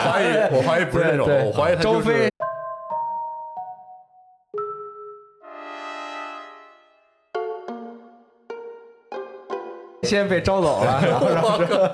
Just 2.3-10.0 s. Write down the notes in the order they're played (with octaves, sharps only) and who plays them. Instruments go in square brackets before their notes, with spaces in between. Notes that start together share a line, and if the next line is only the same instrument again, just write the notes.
[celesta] D#5 E5 C6 G6
D#5 A#5
F#5
G#4 E6
[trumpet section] D4 F4 G4 G#4 D#5 E5
[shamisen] F#4 A4 F5
A#3
A#4
G4 C5 G#5
F4 G4 B4